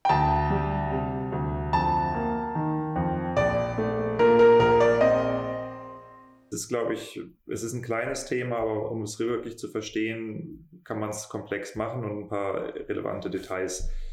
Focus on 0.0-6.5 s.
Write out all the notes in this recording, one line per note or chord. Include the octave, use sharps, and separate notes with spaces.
G5
D2 A5
G3
C3
D2
F2 A5
A#3
D#3
F2
A#1 D5
A3
A#2 A#4
A#4
A#1 A#4
D5
C4 D#5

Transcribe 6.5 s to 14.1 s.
ist, glaube ich, es ist ein kleines Thema, aber um es wirklich zu verstehen, kann man es komplex machen und ein paar relevante Details